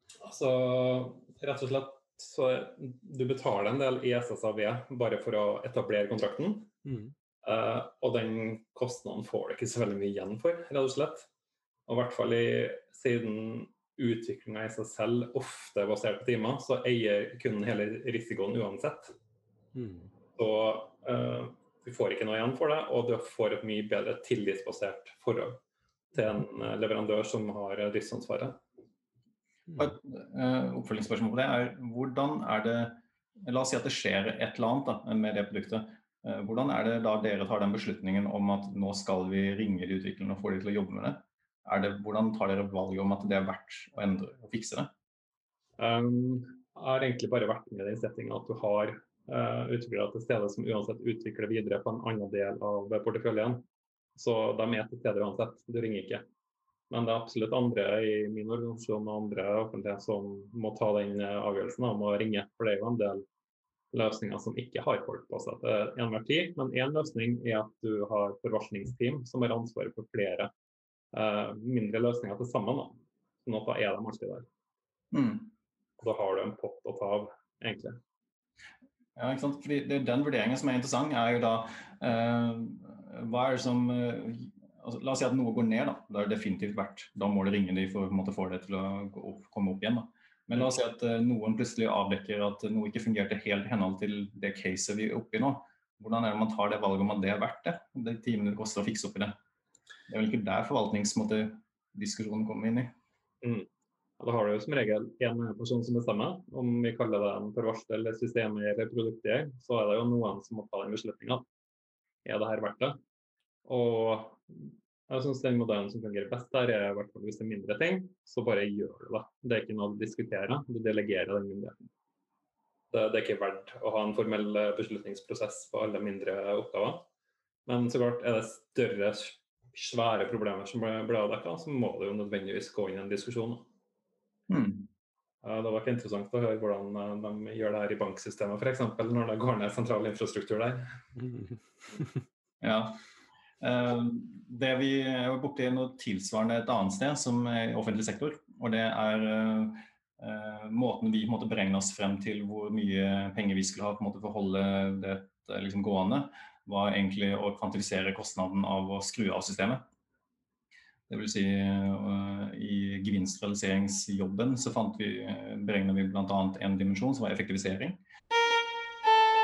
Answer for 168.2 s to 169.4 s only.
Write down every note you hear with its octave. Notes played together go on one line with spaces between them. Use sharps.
A#4
A4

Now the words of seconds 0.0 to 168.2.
Altså, rett og slett så du betaler en del i SSAV bare for å etablere kontrakten. Mm. Uh, og den kostnaden får du ikke så veldig mye igjen for, rett og slett. Og i hvert fall i, siden utviklinga i seg selv ofte er basert på timer, så eier kunden hele risikoen uansett. Mm. Så uh, du får ikke noe igjen for det, og du får et mye bedre tillitsbasert forhold til en eh, leverandør som har driftsansvaret. Et uh, oppfølgingsspørsmål på det er hvordan er det La oss si at det skjer et eller annet da, med det produktet. Uh, hvordan er det da dere tar den beslutningen om at nå skal vi ringe de utviklerne og få de til å jobbe med det? Det, hvordan tar dere valget om at det er verdt å endre og fikse det? Um, jeg har egentlig bare vært med i den settinga at du har utviklere til stede som uansett utvikler videre på en annen del av porteføljen. Så de er til stede uansett, du ringer ikke. Men det er absolutt andre i min organisasjon og andre offentlige som må ta den eh, avgjørelsen om å ringe. For det er jo en del løsninger som ikke har folk på seg til enhver tid. Men én løsning er at du har forvaltningsteam som har ansvaret for flere uh, mindre løsninger til sammen. Sånn at da er de alltid der. Mm. Da har du en pott å ta av, egentlig. Ja, ikke sant? Fordi det, Den vurderingen som er interessant, er jo da eh, Hva er det som eh, altså, La oss si at noe går ned, da. Da er det definitivt verdt. Da må du ringe de for å få det til å opp, komme opp igjen. da. Men la oss si at eh, noen plutselig avdekker at noe ikke fungerte helt i henhold til det caset vi er oppe i nå. Hvordan er det man tar det valget om at det er verdt det? De timene det koster å fikse opp i det. Det er vel ikke der forvaltningsdiskusjonen kommer inn i. Mm. Da har du som regel én person som bestemmer. Om vi kaller det en forvalter eller systemet eller produkteier, så er det jo noen som må ta den beslutninga. Er det her verdt det? Og jeg syns den modellen som fungerer best der, er i hvert fall hvis det er mindre ting, så bare gjør du det. Det er ikke noe å diskutere, du delegerer den myndigheten. Det, det, er ikke verdt å ha en formell beslutningsprosess på alle mindre oppgaver. Men så klart er det større, svære problemer som blir avdekka, så må det jo nødvendigvis gå inn i en diskusjon. Mm. Det var ikke interessant å høre hvordan eh, de gjør det her i banksystemet f.eks. når det går ned sentral infrastruktur der. ja, Eh, det vi er borti noe tilsvarende et annet sted, som er i offentlig sektor. Og det er uh, måten vi måtte beregne oss frem til hvor mye penger vi skulle ha på en måte, for å holde det liksom, gående, var egentlig å kvantifisere kostnaden av å skru av systemet. Det vil si, uh, I gevinstrealiseringsjobben så fant vi, beregna vi bl.a. en dimensjon som var effektivisering.